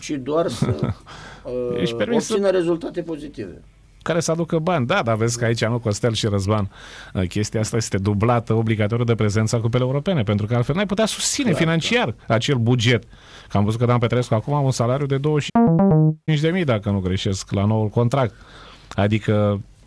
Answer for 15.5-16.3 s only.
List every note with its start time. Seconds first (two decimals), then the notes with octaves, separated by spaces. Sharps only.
15.55 A#3
15.67 E3
15.79 G3
15.91 D#3